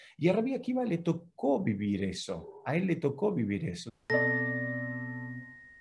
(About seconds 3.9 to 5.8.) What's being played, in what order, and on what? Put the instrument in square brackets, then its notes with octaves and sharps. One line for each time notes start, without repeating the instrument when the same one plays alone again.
[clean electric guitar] B2 C4 [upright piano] A4 D5 [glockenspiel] A#6